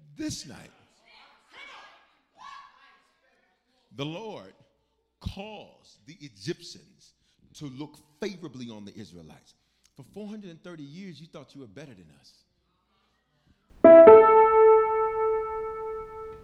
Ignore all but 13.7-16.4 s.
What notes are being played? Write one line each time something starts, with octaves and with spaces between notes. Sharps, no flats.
E4
A4